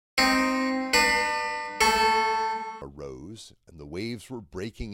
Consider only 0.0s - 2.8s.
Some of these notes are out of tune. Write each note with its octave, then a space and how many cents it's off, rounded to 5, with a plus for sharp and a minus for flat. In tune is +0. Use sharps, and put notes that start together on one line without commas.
C4 +0 D#4 +0
D4 +35 B4 +0
A3 +15 A4 -15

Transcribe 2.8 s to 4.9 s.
arose, and the waves were breaking